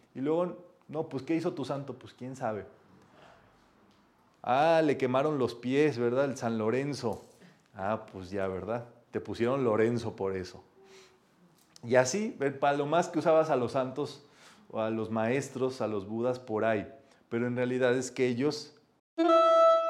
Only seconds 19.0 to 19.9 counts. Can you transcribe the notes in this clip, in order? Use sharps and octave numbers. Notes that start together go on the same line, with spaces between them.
E4
F4
E5